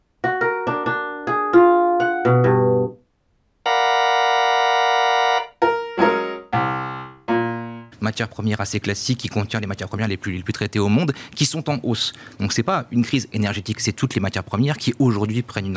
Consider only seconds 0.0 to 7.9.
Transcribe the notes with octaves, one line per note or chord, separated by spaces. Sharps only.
F#4
A#4
D4
D4
G#4
F4
F#5
B2
G2
A#4 D5 F5 F#5 A#5 B5
A#4
F#3 G#3 C#4 A#4
C2
A#2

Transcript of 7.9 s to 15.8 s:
matières premières assez classique qui contient les matières premières les plus, les plus traitées au monde, qui sont en hausse. Donc c'est pas une crise énergétique, c'est toutes les matières premières qui aujourd'hui prennent une